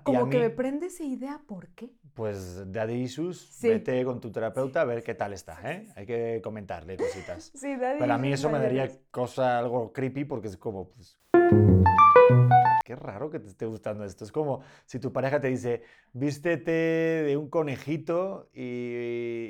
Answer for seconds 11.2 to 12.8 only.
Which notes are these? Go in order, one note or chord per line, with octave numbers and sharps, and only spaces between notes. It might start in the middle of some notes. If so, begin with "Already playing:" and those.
F4
G#2
F#2
A5
D6
B4
B2
F#5
A5